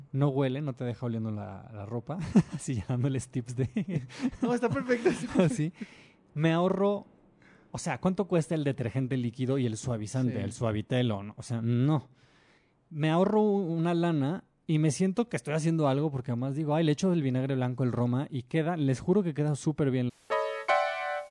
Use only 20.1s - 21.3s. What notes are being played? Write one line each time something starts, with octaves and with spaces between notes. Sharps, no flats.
A4 C#5 D#5 B5
D5 E5 F#5 G5 C6 C#7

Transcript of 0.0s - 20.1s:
no huele, no te deja oliendo la, la ropa, así ya dándoles tips de... No, está perfecto. así. Me ahorro, o sea, ¿cuánto cuesta el detergente líquido y el suavizante, Sí. el suavitelo? no? O sea, no. Me ahorro una lana y me siento que estoy haciendo algo porque además digo, ay, le echo el vinagre blanco, el Roma y queda, les juro que queda súper bien